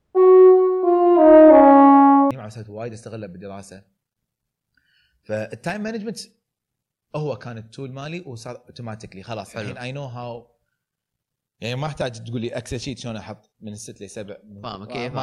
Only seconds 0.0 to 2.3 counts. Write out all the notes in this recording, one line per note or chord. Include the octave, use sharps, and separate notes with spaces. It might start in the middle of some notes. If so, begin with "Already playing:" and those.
F#4
F4
D#4
C#4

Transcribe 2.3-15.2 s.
يوم عسلت وايد استغله بالدراسة. فال time management هو كان ال tool مالي وصار automatically خلاص حلو. الحين I know how يعني ما أحتاج تقول لي Excel sheet شلون أحط من الست لسبع فاهمك. ما إيه ما.